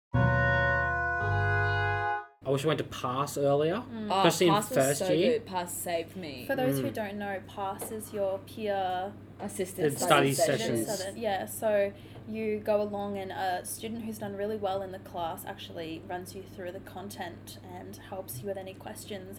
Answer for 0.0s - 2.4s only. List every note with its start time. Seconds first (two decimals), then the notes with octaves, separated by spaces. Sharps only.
0.14 D#2 B2 F#3 F4 B4 C#5 A#5
1.21 G1 G#4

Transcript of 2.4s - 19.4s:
I wish I went to pass earlier. Mm. Oh, Especially in pass was first so year. good. Pass saved me. For those who Mm. don't know, PASS is your peer Assisted Study study, sessions. sessions. Yeah. So you go along and a student who's done really well in the class actually runs you through the content and helps you with any questions.